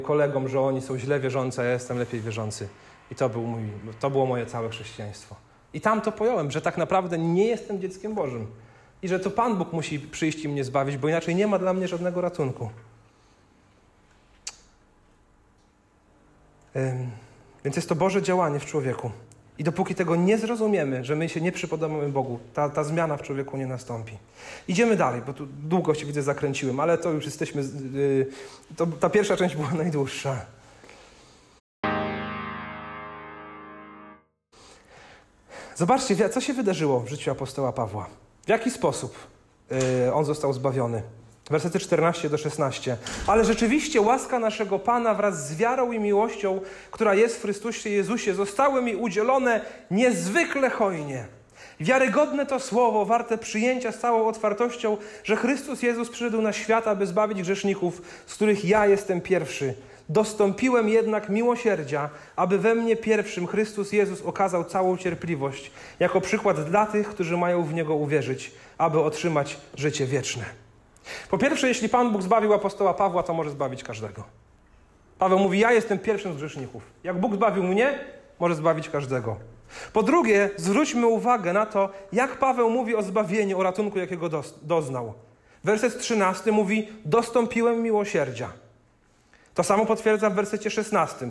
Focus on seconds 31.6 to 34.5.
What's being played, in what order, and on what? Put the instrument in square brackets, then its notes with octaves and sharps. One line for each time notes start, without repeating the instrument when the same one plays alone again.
[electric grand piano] D#2 G#2 G4 D#5